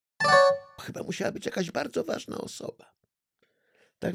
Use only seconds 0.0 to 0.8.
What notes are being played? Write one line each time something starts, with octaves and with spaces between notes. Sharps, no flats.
C#5 D5 F#5 A5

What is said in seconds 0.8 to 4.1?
chyba musiała być jakaś bardzo ważna osoba. Tak